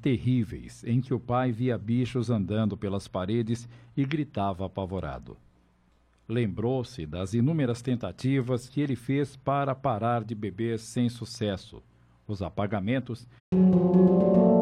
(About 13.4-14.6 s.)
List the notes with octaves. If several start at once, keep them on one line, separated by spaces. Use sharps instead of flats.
F#3
F3
F#3
G3
A3
A#3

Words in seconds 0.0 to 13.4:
terríveis em que o pai via bichos andando pelas paredes e gritava apavorado. Lembrou-se das inúmeras tentativas que ele fez para parar de beber sem sucesso, os apagamentos